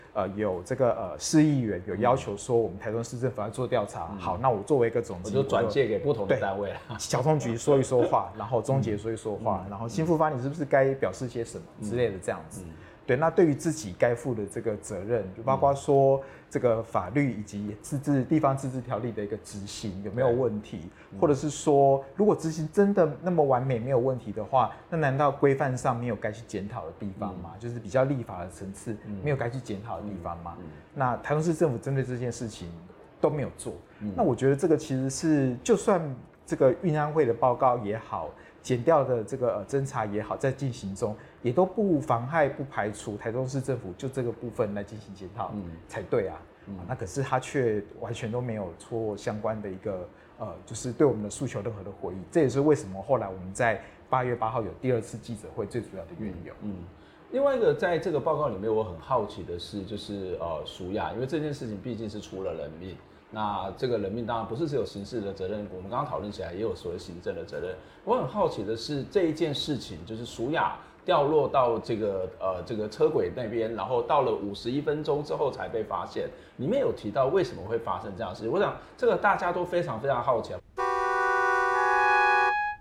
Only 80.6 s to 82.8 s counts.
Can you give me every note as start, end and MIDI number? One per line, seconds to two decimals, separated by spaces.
80.78 82.49 66
80.78 82.49 67
80.78 82.49 71
81.75 82.73 80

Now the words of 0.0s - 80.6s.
呃，有这个呃，市议员有要求说，我们台中市政府要做调查。嗯、好，那我作为一个总机，我就转借给不同的单位了。交通局说一说话，然后中捷说一说话，嗯、然后新复发，你是不是该表示些什么之类的这样子？对，那对于自己该负的这个责任，就包括说这个法律以及自治地方自治条例的一个执行有没有问题，或者是说，如果执行真的那么完美没有问题的话，那难道规范上没有该去检讨的地方吗？就是比较立法的层次没有该去检讨的地方吗？那台中市政府针对这件事情都没有做，那我觉得这个其实是就算这个运安会的报告也好。检调的这个呃侦查也好，在进行中，也都不妨害、不排除台中市政府就这个部分来进行检讨，嗯，才对啊。嗯、啊，那可是他却完全都没有做相关的一个呃，就是对我们的诉求任何的回应。这也是为什么后来我们在八月八号有第二次记者会最主要的缘由。嗯，另外一个在这个报告里面，我很好奇的是，就是呃，淑雅，因为这件事情毕竟是出了人命。那这个人命当然不是只有刑事的责任，我们刚刚讨论起来也有所谓行政的责任。我很好奇的是这一件事情，就是舒雅。掉落到这个呃这个车轨那边，然后到了五十一分钟之后才被发现。里面有提到为什么会发生这样的事情，我想这个大家都非常非常好奇啊。